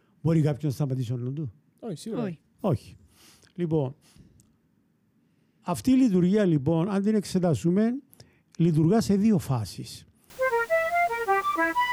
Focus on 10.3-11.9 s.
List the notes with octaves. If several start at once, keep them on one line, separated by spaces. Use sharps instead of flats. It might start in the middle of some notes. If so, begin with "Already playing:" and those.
C5
A#4
E5
F5
A#4
G4
D6
E4
B5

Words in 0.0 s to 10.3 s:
Μπορεί κάποιον να σταματήσει ο νους του; όχι, σίγουρα. Όχι. Όχι. Λοιπόν, αυτή η λειτουργία λοιπόν, αν την εξετάσουμε, λειτουργά σε δύο φάσεις.